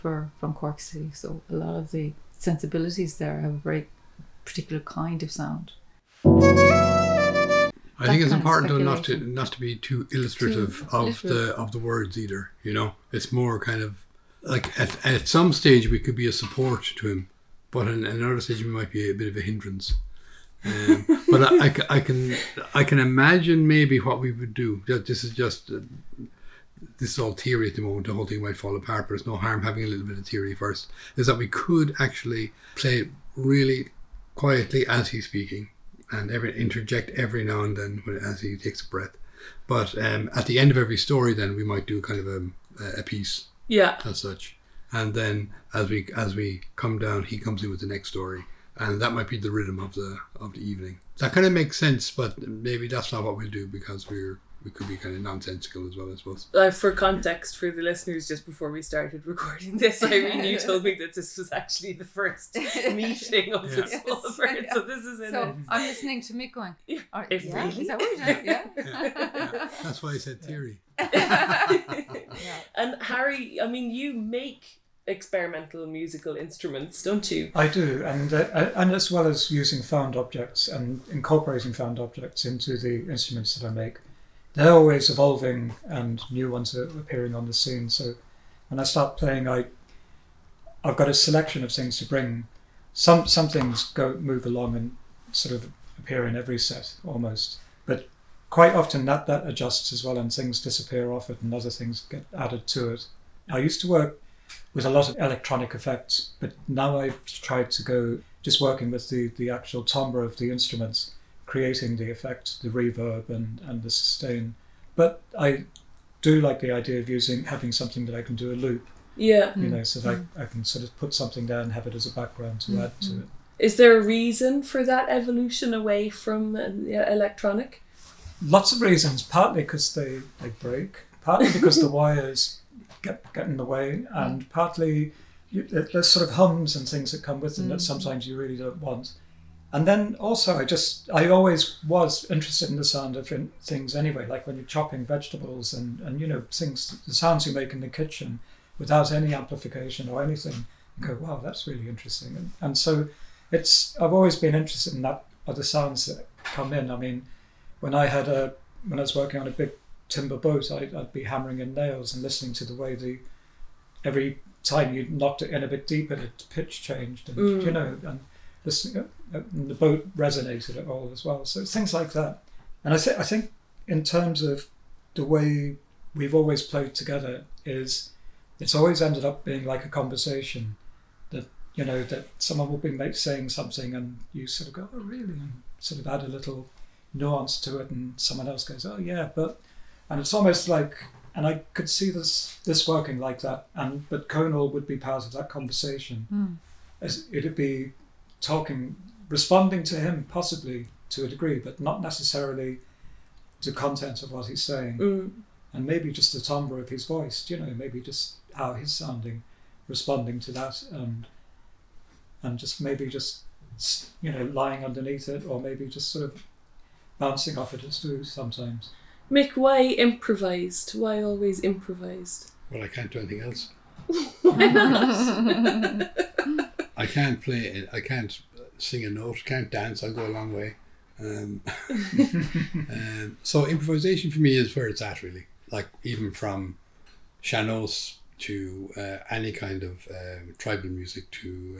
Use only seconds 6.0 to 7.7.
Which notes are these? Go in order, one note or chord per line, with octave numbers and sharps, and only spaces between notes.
F#1 F#2 E3 B3 E4
C#5
C#5
E5
D5
D5
D5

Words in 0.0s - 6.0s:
are from Cork City, so a lot of the sensibilities there have a very particular kind of sound.